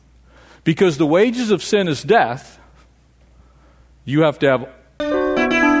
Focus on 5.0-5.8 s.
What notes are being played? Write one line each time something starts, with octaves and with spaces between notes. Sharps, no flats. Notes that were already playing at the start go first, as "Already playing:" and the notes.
Already playing: D4
F#4 C5
B3 E4
E4
D4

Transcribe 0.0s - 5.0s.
because the wages of sin is death, you have to have